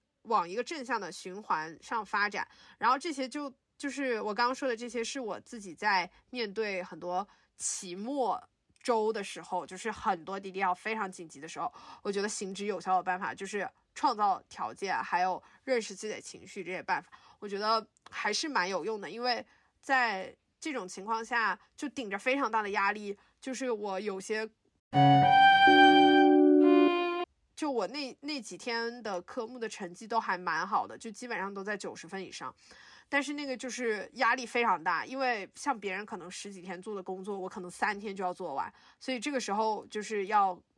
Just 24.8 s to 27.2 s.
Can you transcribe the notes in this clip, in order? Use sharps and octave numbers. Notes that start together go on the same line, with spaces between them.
C#3 F#5
G5 G6
D4 F#4
F4